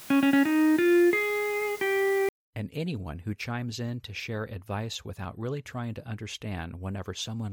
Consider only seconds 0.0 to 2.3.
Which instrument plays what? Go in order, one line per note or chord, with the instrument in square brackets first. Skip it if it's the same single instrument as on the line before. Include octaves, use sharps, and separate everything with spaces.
[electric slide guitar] C#4
C#4
C#4
D#4
F4
G#4
G4